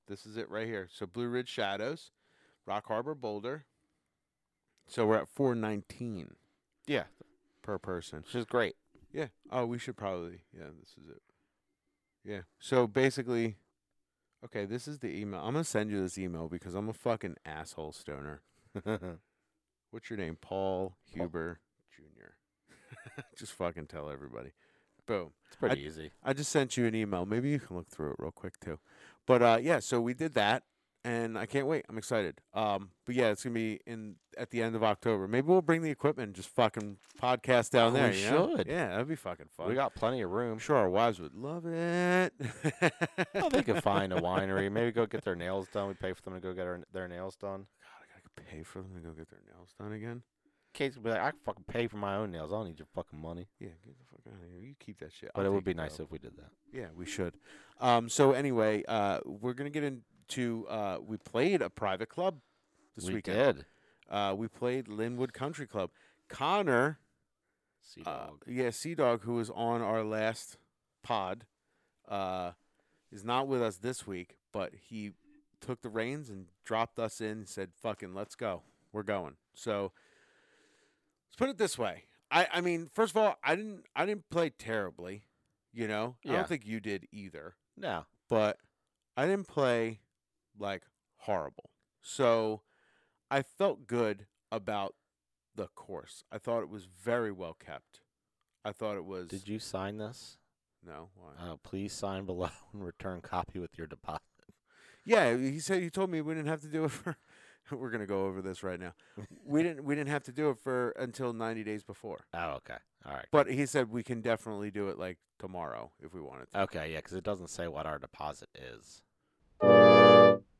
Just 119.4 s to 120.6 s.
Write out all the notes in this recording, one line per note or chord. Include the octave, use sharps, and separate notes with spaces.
G2 A#2 G#4 B4 D5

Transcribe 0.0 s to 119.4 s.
This is it right here. So Blue Ridge Shadows, Rock Harbor Boulder. So we're at 419 Yeah, per person. which is great. Yeah. Oh, we should probably. Yeah. This is it. Yeah. So basically. Okay, this is the email. I'm gonna send you this email because I'm a fucking asshole stoner. What's your name? Paul Huber Jr. just fucking tell everybody. Boom. It's pretty easy. I just sent you an email. Maybe you can look through it real quick too. But uh, yeah, so we did that, and I can't wait. I'm excited. Um, but yeah, it's gonna be in at the end of October. Maybe we'll bring the equipment and just fucking podcast down Oh, we there. you know? should. Yeah, that'd be fucking fun. We got plenty of room. I'm sure our wives would love it. Well, they could find a winery. Maybe go get their nails done. We pay for them to go get our, their nails done. God, I gotta pay for them to go get their nails done again. Kate's would be like, I can fucking pay for my own nails. I don't need your fucking money. Yeah, get the fuck out of here. You keep that shit. But I'll it would be bro. nice if we did that. Yeah, we should. Um, so anyway, uh, we're gonna get into. Uh, we played a private club this weekend. we weekend. did. Uh, we played Linwood Country Club. Connor, Sea uh, yeah, Sea Dog, who was on our last pod, uh, is not with us this week, but he took the reins and dropped us in and said, "Fucking, let's go. We're going." So let's put it this way. I, I mean, first of all, I didn't, I didn't play terribly. You know, I don't think you did either no. but I didn't play like horrible. So I felt good about the course. I thought it was very well kept. I thought it was Did you sign this? no. Why? Uh, please sign below and return copy with your deposit. Yeah, he said he told me we didn't have to do it for. We're gonna go over this right now. we didn't we didn't have to do it for until 90 days before. Oh, okay. All right. But he said we can definitely do it like tomorrow if we wanted to. Okay, yeah, because it doesn't say what our deposit is.